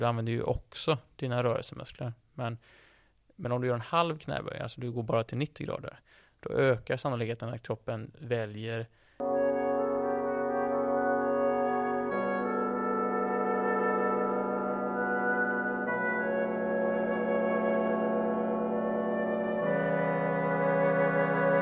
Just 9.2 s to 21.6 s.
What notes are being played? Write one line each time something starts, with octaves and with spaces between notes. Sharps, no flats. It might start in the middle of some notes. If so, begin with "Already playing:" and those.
Already playing: F#2 C#3 F#3 B3
C#5
C#5
A4
G4
F#4
G4
A4
B4
C#5
C#2 B2 G3 B3 C#5
A4
A4
B4
C#2 B2 F#3 A3 B4
C#5
C#5
D5
C#2 C#3 E3 G3 B3
C#5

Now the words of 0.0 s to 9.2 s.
Du använder ju också dina rörelsemuskler. Men, men om du gör en halv knäböj, alltså du går bara till 90 grader, då ökar sannolikheten att kroppen väljer